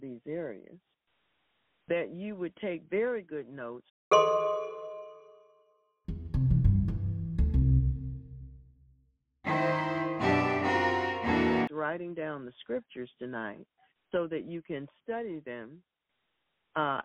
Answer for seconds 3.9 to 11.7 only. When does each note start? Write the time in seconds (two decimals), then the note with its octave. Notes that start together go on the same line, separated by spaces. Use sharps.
4.11 G#4 A4 D#5 C6
6.08 E2
6.34 C3
6.50 E3
6.64 G2
6.88 E3
7.38 D2
7.54 C2
9.45 D#3 E4 C5
10.19 F#2 B2 D4 G4 E5
10.63 C4 F4 F#4 A#4
11.23 E2 B2 A#3 D4 F#4 A4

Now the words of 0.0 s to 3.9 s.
these areas, that you would take very good notes